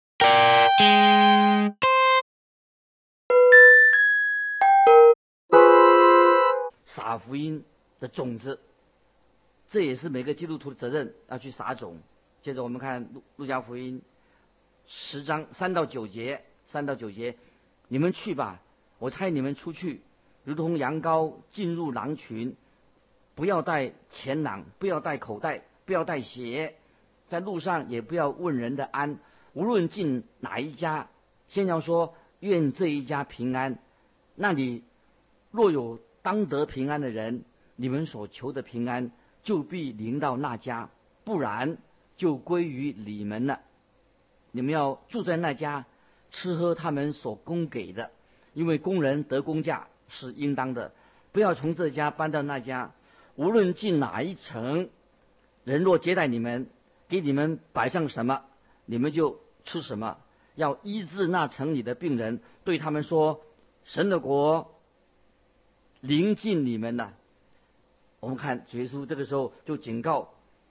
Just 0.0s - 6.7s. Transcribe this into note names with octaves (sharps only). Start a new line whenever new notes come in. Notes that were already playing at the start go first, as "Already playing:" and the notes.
A#4 D5 G5
G#3
C5
B4
A6
G#6
G5
A#4
F4 G#4 B4 C5 B5 C#6 E6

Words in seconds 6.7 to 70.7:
撒福音的种子，这也是每个基督徒的责任，要去撒种。接着我们看路路加福音十章三到九节，三到九节，你们去吧，我差你们出去，如同羊羔进入狼群，不要带钱囊，不要带口袋，不要带鞋，在路上也不要问人的安，无论进哪一家，先要说。愿这一家平安。那你若有当得平安的人，你们所求的平安就必临到那家；不然就归于你们了。你们要住在那家，吃喝他们所供给的，因为工人得工价是应当的。不要从这家搬到那家。无论进哪一层，人若接待你们，给你们摆上什么，你们就吃什么。要医治那城里的病人，对他们说：“神的国临近你们了。”我们看耶稣这个时候就警告